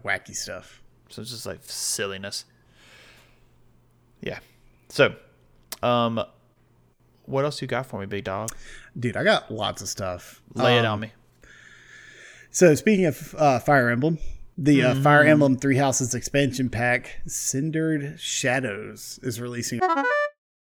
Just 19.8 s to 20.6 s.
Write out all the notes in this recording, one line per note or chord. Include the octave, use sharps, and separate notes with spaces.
F#4
E4
C#4
B4
D5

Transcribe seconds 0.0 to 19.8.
wacky stuff. So it's just like silliness. Yeah. So, um, what else you got for me, big dog? Dude, I got lots of stuff. Lay it Um, on me. So speaking of uh, Fire Emblem, the uh, Fire Mm-hmm. Emblem Three Houses expansion pack, Cindered Shadows, is releasing